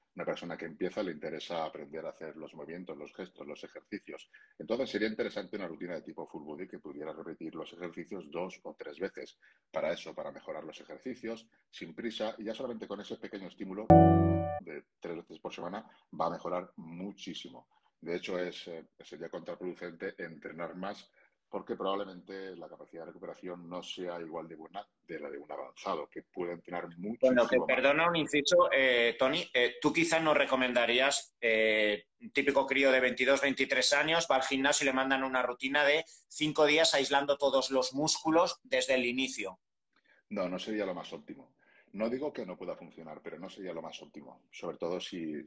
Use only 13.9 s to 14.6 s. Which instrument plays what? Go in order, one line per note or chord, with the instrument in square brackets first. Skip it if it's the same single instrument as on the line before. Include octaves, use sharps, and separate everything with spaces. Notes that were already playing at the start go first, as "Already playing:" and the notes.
Already playing: [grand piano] F#2 E3 D5 F#5